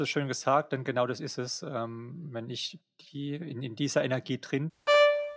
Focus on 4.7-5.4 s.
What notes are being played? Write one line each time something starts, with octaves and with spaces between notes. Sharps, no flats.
D5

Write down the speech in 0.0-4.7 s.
schön gesagt, denn genau das ist es. Ähm, wenn ich die, in, in, dieser Energie drin